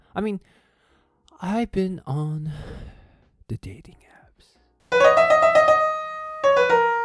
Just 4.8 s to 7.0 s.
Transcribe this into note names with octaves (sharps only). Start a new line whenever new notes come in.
B4
C#5
D#5
E5
D#5
E5
D#5
D#5
C#5
B4
A#4